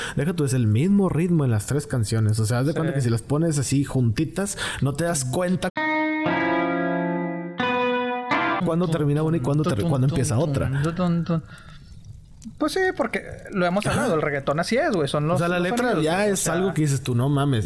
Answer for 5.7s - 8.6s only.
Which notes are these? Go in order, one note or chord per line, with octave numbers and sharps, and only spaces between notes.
D#4
F3 C#4 E4
B3 B4
D4 E4 F4 G4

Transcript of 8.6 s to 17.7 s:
cuándo termina una y cuándo, ter- cuándo empieza otra. Pues sí, porque lo hemos hablado, el reggaetón así es, güey. Son los. O sea, la letra sonidos, ya es algo que dices tú, no mames.